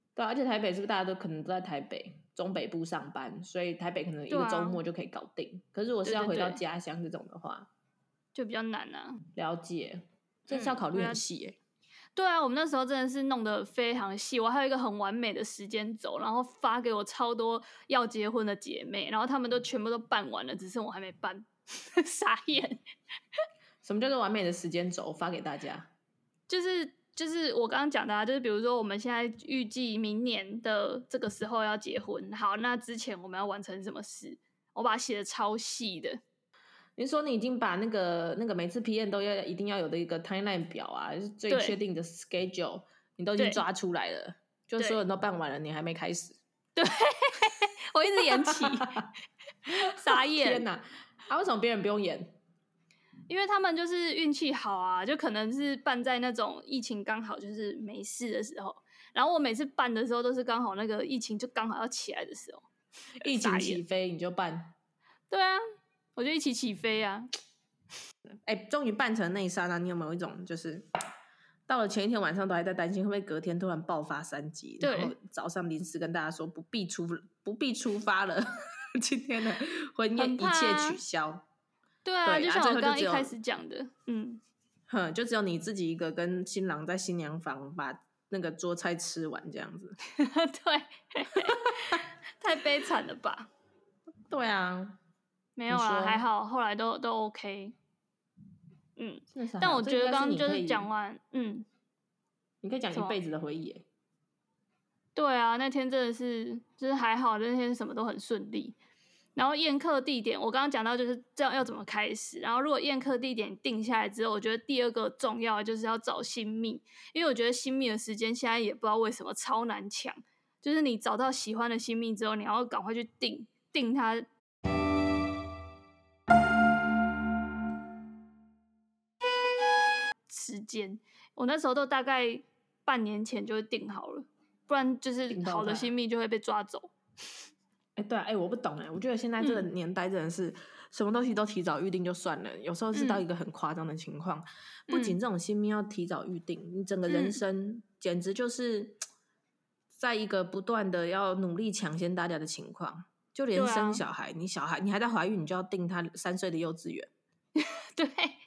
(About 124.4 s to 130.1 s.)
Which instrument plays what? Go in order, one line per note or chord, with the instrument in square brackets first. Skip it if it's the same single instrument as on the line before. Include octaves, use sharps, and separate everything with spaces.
[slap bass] E2 G3 [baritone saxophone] G2 [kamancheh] E5 D6
[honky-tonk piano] D2 F5
[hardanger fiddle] B4
G#5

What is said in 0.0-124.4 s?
对，而且台北是不是大家都可能都在台北中北部上班，所以台北可能一个周末就可以搞定。啊、可是我是要回到家乡这种的话，就比较难啊。了解，这是要考虑很细哎。对啊，我们那时候真的是弄得非常细，我还有一个很完美的时间轴，然后发给我超多要结婚的姐妹，然后他们都全部都办完了，只剩我还没办，傻眼。什么叫做完美的时间轴？发给大家，就是。就是我刚刚讲的啊，就是比如说我们现在预计明年的这个时候要结婚，好，那之前我们要完成什么事？我把它写的超细的。你说你已经把那个那个每次 PM 都要一定要有的一个 timeline 表啊，就是最确定的 schedule，你都已经抓出来了，就所有人都办完了，你还没开始。对，我一直延期，傻眼。天哪！啊，为什么别人不用演？因为他们就是运气好啊，就可能是办在那种疫情刚好就是没事的时候，然后我每次办的时候都是刚好那个疫情就刚好要起来的时候，疫情起飞你就办，对啊，我就一起起飞啊！哎，终于办成那一刹那，你有没有一种就是到了前一天晚上都还在担心会不会隔天突然爆发三级，对然后早上临时跟大家说不必出不必出发了，今天的婚宴一切取消。对啊，对就像我刚刚一开始讲的，嗯，哼，就只有你自己一个跟新郎在新娘房把那个桌菜吃完这样子， 对，太悲惨了吧？对啊，没有啊，说还好，后来都都 OK，嗯，但我觉得刚刚就是讲完，嗯，你可以讲一辈子的回忆，对啊，那天真的是，就是还好，那天什么都很顺利。然后宴客地点，我刚刚讲到就是这样要怎么开始。然后如果宴客地点定下来之后，我觉得第二个重要的就是要找新密，因为我觉得新密的时间现在也不知道为什么超难抢。就是你找到喜欢的新密之后，你要赶快去定定它